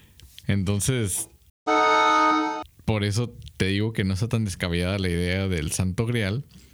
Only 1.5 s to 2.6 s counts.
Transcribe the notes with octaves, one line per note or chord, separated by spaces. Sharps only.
D#4 A4 F#5 D#6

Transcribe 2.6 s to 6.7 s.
por eso te digo que no está tan descabellada la idea del Santo Grial